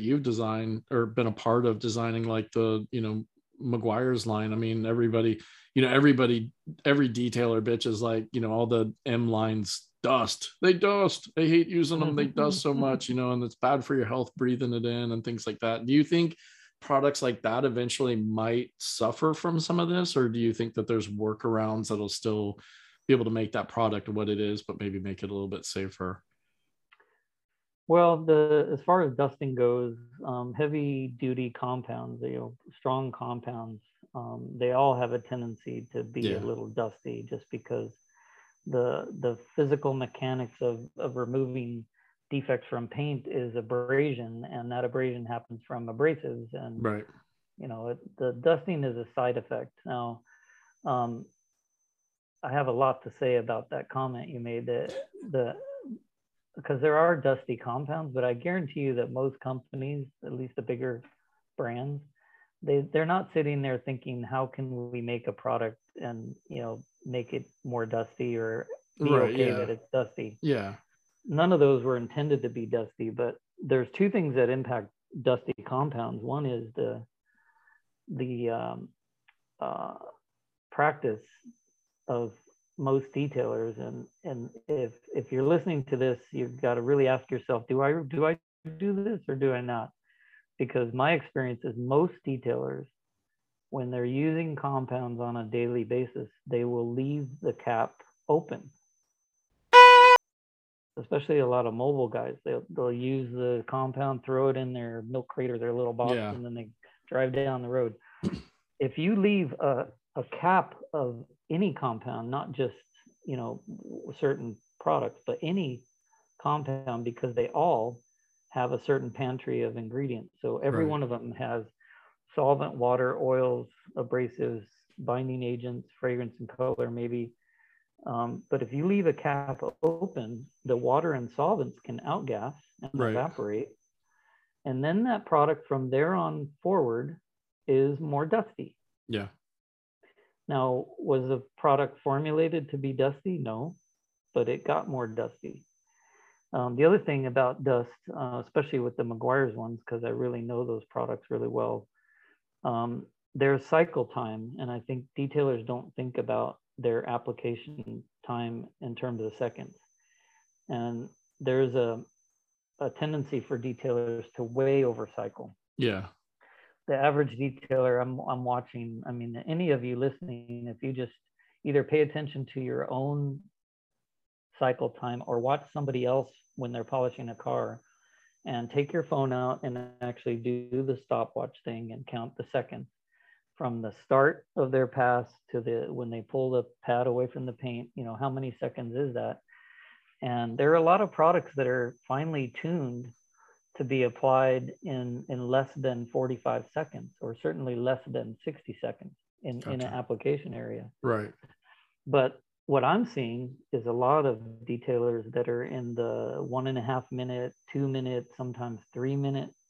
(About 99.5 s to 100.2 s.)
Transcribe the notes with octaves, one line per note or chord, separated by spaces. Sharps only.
B4